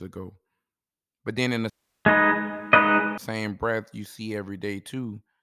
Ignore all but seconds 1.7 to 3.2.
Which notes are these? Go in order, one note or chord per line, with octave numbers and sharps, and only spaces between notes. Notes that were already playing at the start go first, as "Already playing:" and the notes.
G#3 D#4 B4 D#5
G#3 D#4 B4 D#5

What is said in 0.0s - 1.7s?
ago. But then in the